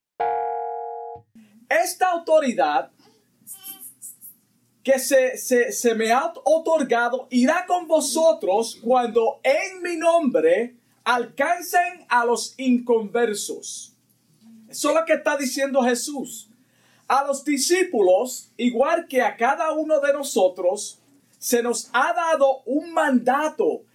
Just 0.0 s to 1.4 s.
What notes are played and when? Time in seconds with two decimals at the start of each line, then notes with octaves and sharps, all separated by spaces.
0.20 A#4 F5 F#5 G#5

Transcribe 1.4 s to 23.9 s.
Esta autoridad que se, se, se, me ha otorgado irá con vosotros cuando en mi nombre alcancen a los inconversos. Eso es lo que está diciendo Jesús. A los discípulos, igual que a cada uno de nosotros, se nos ha dado un mandato.